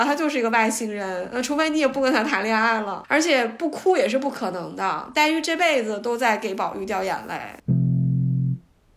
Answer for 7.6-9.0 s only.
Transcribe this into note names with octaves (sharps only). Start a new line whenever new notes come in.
C3 F3 A3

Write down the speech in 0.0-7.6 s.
他就是一个外星人，呃，除非你也不跟他谈恋爱了，而且不哭也是不可能的。黛玉这辈子都在给宝玉掉眼泪，